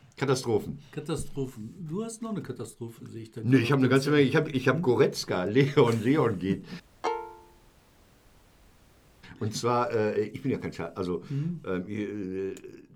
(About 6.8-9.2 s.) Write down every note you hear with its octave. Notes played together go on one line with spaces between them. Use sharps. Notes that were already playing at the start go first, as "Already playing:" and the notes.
F4 A4 A#4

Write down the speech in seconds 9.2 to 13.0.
Und zwar, äh, ich bin ja kein Schal, also mhm. äh,